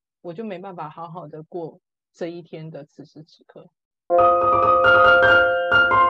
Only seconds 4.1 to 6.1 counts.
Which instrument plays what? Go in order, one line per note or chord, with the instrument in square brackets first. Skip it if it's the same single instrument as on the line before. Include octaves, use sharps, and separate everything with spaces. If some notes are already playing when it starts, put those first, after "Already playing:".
Already playing: [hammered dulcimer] F3 F4
[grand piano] D#6
D#6
D6
D#6
F6
D#6
F6
G6
F6
F6
C6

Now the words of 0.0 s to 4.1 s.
我就没办法好好的过这一天的此时此刻。